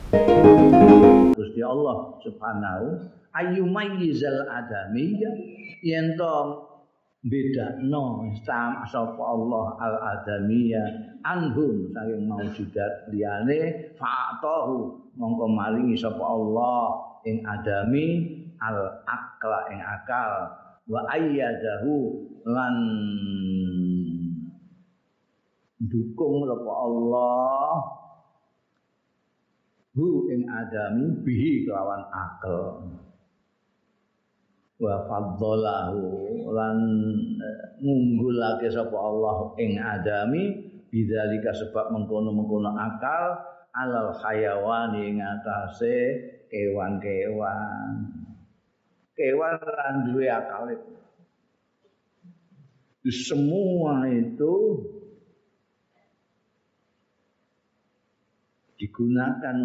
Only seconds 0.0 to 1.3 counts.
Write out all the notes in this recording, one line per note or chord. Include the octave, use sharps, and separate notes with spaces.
G#3 A#4 D#5
F4 A#4
D#3
D#4 G#4
C4 D#4
F4
G#3
D#4 G#4
C4 F4 A#4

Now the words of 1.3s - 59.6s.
Gusti Allah subhanahu ayyumayyizal adamiyya yen to bedakno sapa Allah al adamiyya anhum saking maujudat liyane fa'atahu mongko maringi sapa Allah ing adami al akla ing akal wa ayyadahu lan dukung sapa Allah. Hu ing adami bihi kelawan akal. Wa faddalahu lan eh, ngunggulake sapa Allah ing adami bidzalika sebab mengkono-mengkono akal alal hayawan ing atase kewan-kewan. Kewan lan duwe akal. Itu semua itu digunakan